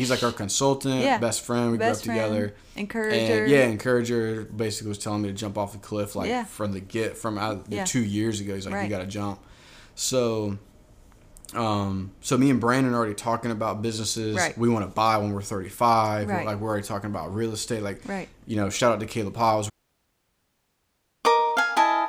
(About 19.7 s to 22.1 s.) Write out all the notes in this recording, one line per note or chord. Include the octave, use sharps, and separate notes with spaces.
A#4 D#5 D6
F5 G#5
E4 D#5 G#5 A5